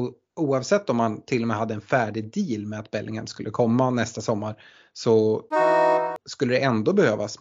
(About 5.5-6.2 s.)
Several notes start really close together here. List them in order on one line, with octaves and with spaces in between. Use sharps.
D#4 F#4 E3